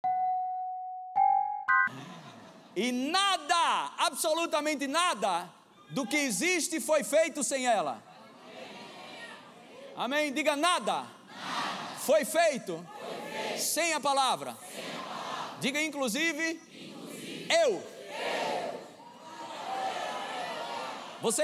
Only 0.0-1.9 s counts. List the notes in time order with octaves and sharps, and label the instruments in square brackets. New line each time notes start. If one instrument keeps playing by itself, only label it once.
[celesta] F#5
G5 G#5
C6 D#6 F#6 G6 B6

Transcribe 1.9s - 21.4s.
e nada, absolutamente nada do que existe foi feito sem ela. Amém? Diga nada. Foi feito sem a palavra. Diga inclusive, eu. Você